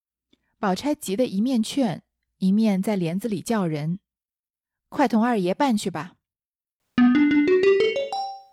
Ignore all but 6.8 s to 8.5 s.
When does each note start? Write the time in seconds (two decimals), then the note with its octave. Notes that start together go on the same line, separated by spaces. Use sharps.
6.98 B3
7.15 D4
7.31 D4
7.48 F#4
7.63 G4
7.80 A4
7.96 C#5
8.12 G5